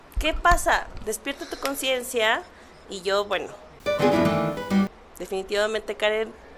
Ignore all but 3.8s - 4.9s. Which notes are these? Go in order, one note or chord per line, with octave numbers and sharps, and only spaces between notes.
B4 D5
D3 D#3 B3 C4 F4 G#4
F2 B2 D4 E4 F4
D#3 E3 A3 A#3 D4
B4
G3 A#3 D#4 F#4 G4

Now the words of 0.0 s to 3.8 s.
¿qué pasa? Despierta tu conciencia y yo, bueno,